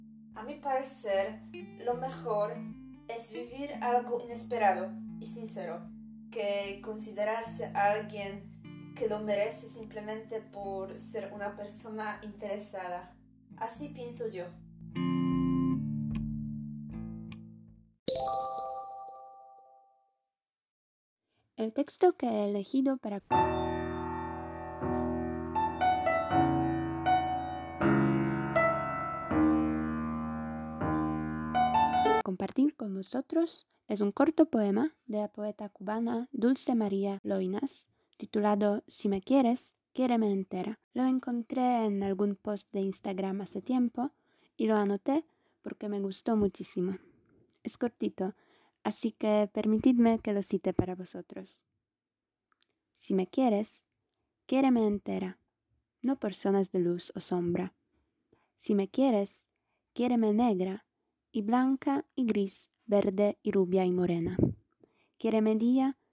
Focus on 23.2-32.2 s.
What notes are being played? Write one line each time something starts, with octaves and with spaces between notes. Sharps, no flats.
E2 B2 A5
E2 B2
A5
F#5
E5
E2 C#3 E3 F#5
F#5
C#2 C#3 E3
E5
D#2 D#3
D#2 D#3
F#5
A5
F#5
A4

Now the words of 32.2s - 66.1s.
compartir con vosotros es un corto poema de la poeta cubana Dulce María Loinas, titulado Si me quieres, quiéreme entera. Lo encontré en algún post de Instagram hace tiempo y lo anoté porque me gustó muchísimo. Es cortito, así que permitidme que lo cite para vosotros. Si me quieres, quiéreme entera, no por zonas de luz o sombra. Si me quieres, quiéreme negra, y blanca y gris, verde y rubia y morena. Quiéreme día,